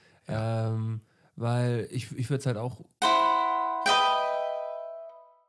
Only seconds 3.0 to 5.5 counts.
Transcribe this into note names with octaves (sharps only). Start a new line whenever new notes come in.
E4 C5 F#5
B4 D#5 E5 G5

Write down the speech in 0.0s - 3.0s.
Ja. Ähm, weil ich, ich würde es halt auch